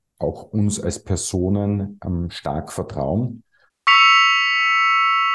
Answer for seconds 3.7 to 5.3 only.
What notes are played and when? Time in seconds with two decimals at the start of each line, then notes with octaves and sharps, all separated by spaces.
3.87 C#6 E6 B6 C#7 F7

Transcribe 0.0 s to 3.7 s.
auch uns als Personen stark vertrauen.